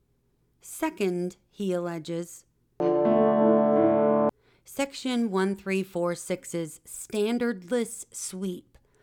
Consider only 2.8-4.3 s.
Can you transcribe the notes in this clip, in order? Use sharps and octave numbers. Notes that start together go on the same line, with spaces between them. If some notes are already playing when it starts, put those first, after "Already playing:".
Already playing: D3 F3
A3
A2
A2